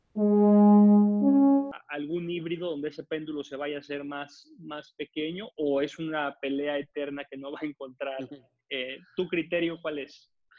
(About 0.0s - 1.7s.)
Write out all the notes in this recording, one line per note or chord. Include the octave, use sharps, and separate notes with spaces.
G#3
C#4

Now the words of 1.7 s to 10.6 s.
algún híbrido donde ese péndulo se vaya a hacer más, más pequeño o es una pelea eterna que no va a encontrar eh, ¿Tu criterio cuál es?